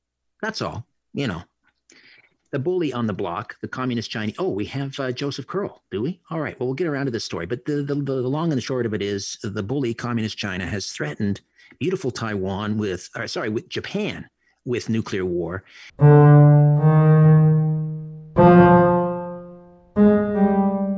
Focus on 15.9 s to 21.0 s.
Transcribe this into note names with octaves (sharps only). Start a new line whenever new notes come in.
D3
D#3
F3
G#3
G3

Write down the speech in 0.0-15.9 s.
That's all. You know, the bully on the block, the communist Chinese. Oh, we have uh, Joseph Curl, do we? All right. Well, we'll get around to this story. But the, the, the long and the short of it is the bully, communist China, has threatened beautiful Taiwan with, or sorry, with Japan with nuclear war